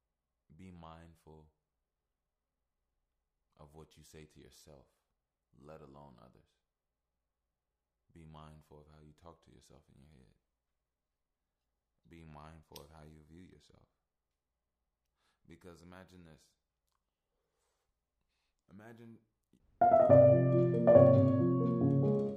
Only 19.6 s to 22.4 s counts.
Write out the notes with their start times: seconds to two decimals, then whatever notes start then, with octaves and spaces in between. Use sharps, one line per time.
19.81 F5
19.91 E5
20.00 D#5
20.09 C3 D5
20.31 F3
20.52 F3
20.73 A#3
20.87 D5
20.95 C3 C#5
21.16 C3
21.39 F3
21.60 A#3
21.81 C#3
22.03 G#3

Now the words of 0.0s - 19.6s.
be mindful of what you say to yourself, let alone others. Be mindful of how you talk to yourself in your head. Be mindful of how you view yourself. Because imagine this. Imagine